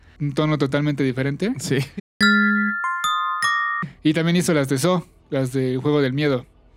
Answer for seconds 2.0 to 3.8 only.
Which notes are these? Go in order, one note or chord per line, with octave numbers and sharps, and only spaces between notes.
G#3 F6 G#6 A6 B6
C6
D#6
D6 A#6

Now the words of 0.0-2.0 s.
un tono totalmente diferente. Sí.